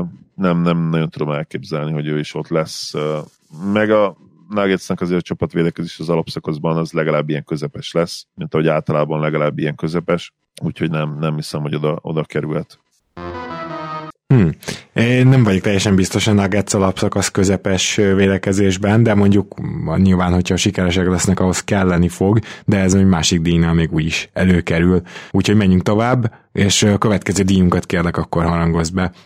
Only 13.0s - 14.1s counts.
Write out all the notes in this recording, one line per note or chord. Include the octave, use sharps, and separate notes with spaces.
F2
B3
E3
D#3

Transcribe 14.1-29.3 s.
Hmm. Én nem vagyok teljesen biztos a Nuggets alapszakasz közepes védekezésben, de mondjuk nyilván, hogyha sikeresek lesznek, ahhoz kelleni fog, de ez egy másik díjnál még úgyis előkerül. Úgyhogy menjünk tovább, és a következő díjunkat kérlek, akkor harangozz be.